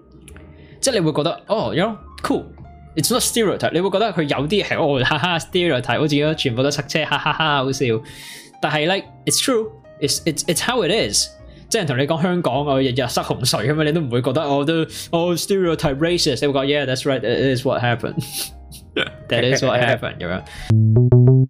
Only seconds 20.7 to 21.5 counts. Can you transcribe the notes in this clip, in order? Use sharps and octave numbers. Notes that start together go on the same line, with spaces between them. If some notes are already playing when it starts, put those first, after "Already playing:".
Already playing: A2
B2
B2
C3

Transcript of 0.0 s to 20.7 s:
即係你會覺得哦，you know，cool，it's not stereotype。你會覺得佢有啲係哦，哈哈，stereotype，好似全部都塞車，哈哈哈，好笑。但係 like it's true，it's it's it's how it is。即係同你講香港，我日日塞洪水咁樣，你都唔會覺得我都 哦 stereotype racist。你會得「yeah，that's right，is what happened，that is what happened，咁样。